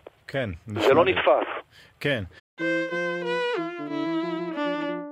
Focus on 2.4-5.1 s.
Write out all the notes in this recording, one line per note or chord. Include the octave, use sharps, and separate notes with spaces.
E3 C5
F3 C5
B4
E3 F4
D3
D3 E4
E3
F3
F3
D4
F3
E3
F3